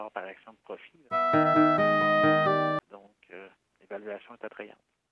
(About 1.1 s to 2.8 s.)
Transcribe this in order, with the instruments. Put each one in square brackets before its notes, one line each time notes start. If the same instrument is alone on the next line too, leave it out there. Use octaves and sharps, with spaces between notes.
[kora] B3 [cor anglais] E5
[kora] D#3
[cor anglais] E5
[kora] D#3
[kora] G#3 [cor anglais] D#5
[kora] B3
D#3
[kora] G4 [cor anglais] D5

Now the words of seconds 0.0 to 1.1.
par action de profit.